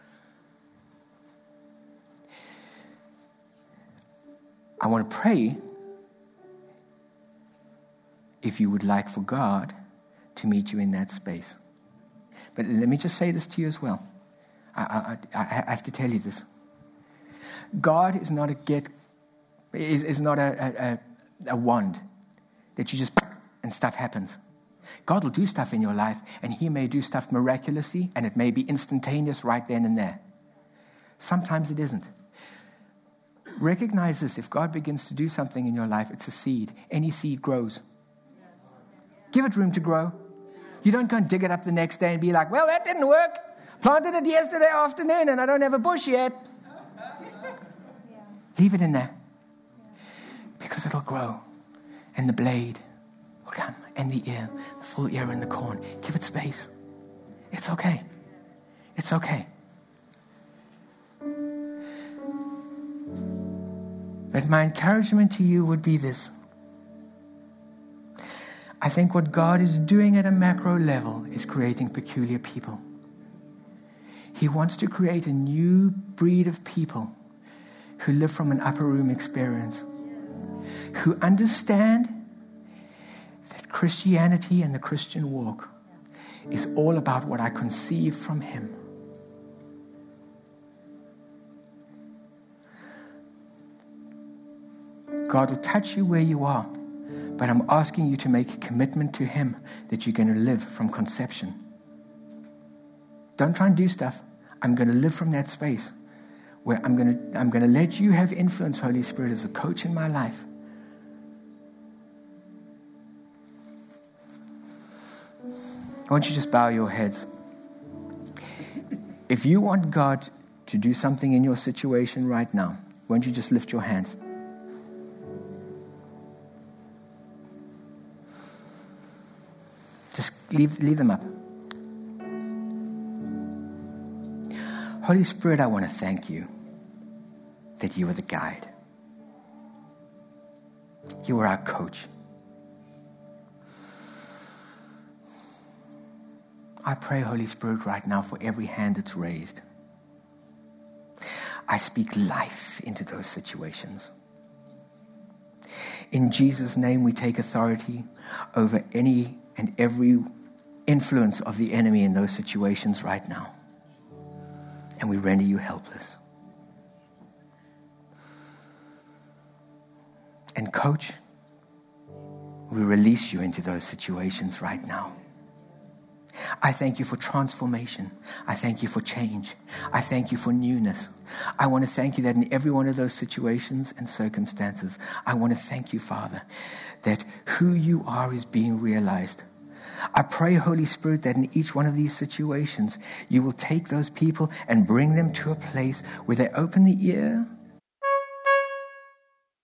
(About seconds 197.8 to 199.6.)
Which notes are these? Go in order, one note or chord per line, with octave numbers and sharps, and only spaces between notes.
C#5
C#5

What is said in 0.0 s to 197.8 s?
I want to pray if you would like for God to meet you in that space. But let me just say this to you as well. I, I, I have to tell you this. God is not a get, is, is not a, a, a wand that you just and stuff happens. God will do stuff in your life, and He may do stuff miraculously, and it may be instantaneous right then and there. Sometimes it isn't. Recognize this if God begins to do something in your life, it's a seed. Any seed grows. Give it room to grow. You don't go and dig it up the next day and be like, well, that didn't work. Planted it yesterday afternoon and I don't have a bush yet. Leave it in there because it'll grow and the blade will come and the ear, the full ear in the corn. Give it space. It's okay. It's okay. But my encouragement to you would be this. I think what God is doing at a macro level is creating peculiar people. He wants to create a new breed of people who live from an upper room experience, who understand that Christianity and the Christian walk is all about what I conceive from Him. God will touch you where you are. But I'm asking you to make a commitment to Him that you're going to live from conception. Don't try and do stuff. I'm going to live from that space where I'm going to, I'm going to let you have influence, Holy Spirit, as a coach in my life. I want you to just bow your heads. If you want God to do something in your situation right now, won't you just lift your hands? Just leave, leave them up. Holy Spirit, I want to thank you that you are the guide. You are our coach. I pray, Holy Spirit, right now for every hand that's raised. I speak life into those situations. In Jesus' name, we take authority over any and every influence of the enemy in those situations right now. And we render you helpless. And, coach, we release you into those situations right now. I thank you for transformation. I thank you for change. I thank you for newness. I want to thank you that in every one of those situations and circumstances, I want to thank you, Father, that who you are is being realized. I pray, Holy Spirit, that in each one of these situations, you will take those people and bring them to a place where they open the ear